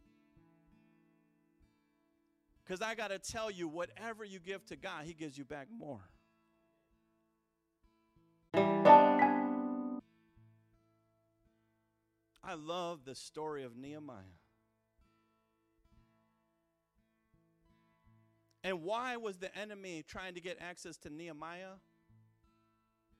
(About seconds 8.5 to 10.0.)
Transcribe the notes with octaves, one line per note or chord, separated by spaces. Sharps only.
E3 G3
B3 C4 D4 D5 D#5 A5
G#5 B6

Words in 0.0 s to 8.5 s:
Because I got to tell you, whatever you give to God, He gives you back more.